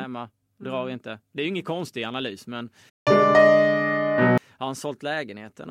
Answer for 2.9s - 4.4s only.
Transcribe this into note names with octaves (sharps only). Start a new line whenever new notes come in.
D3 G#3 D5
D#5
B2 F#3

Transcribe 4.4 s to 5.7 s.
har han sålt lägenheten?